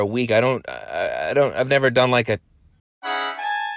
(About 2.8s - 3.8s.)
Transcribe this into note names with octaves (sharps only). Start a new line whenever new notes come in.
C#4 D#4 E4 G#4 F#5 B5
G#5 A5